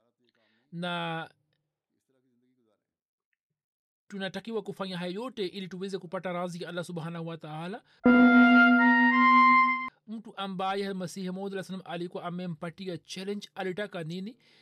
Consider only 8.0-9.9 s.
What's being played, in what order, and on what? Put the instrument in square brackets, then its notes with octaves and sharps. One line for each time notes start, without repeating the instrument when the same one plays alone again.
[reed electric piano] B3 [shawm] F5
[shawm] A#5
C6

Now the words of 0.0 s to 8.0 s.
na tunatakiwa kufanya haya yote ili tuweze kupata razi ya allah subhanahu wataala